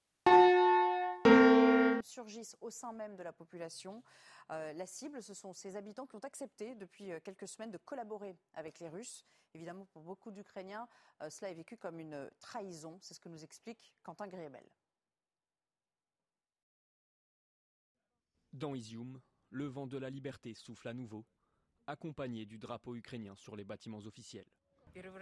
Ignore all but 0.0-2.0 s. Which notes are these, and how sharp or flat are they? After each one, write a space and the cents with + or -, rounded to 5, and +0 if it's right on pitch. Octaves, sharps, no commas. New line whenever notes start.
F#4 -40 A5 +0
A3 +35 C4 -20 A#4 +0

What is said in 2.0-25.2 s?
surgissent au sein même de la population. la cible, ce sont ces habitants qui ont accepté depuis quelques semaines de collaborer avec les Russes. Évidemment, pour beaucoup d'Ukrainiens, cela est vécu comme une trahison. C'est ce que nous explique Quentin Griebel. Dans Izium, le vent de la liberté souffle à nouveau, accompagné du drapeau ukrainien sur les bâtiments officiels.